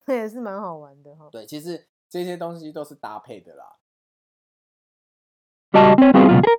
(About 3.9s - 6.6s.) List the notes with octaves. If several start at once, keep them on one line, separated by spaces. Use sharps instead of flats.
C#2 G3 F#4 D#5 A5
C4 C#5
G3 B3 C4 F4 F#4 G#4
C#2 G2 B2 F#3 F4
G#4 A#4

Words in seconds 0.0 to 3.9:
这也是蛮好玩的哈。对，其实这些东西都是搭配的啦。